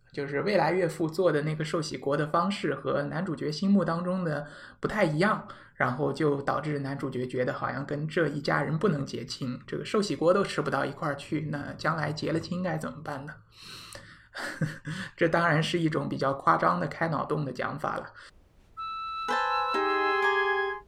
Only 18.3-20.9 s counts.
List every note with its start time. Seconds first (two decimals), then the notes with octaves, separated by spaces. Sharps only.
18.77 E6
19.28 B4 C5 G#5 A5
19.74 D#4 G4 G#4 G#5 C6
20.22 A#5 D6 G#6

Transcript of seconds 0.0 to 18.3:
就是未来岳父做的那个寿喜锅的方式和男主角心目当中的不太一样，然后就导致男主角觉得好像跟这一家人不能结亲，这个寿喜锅都吃不到一块儿去，那将来结了亲该怎么办呢？这当然是一种比较夸张的开脑洞的讲法了。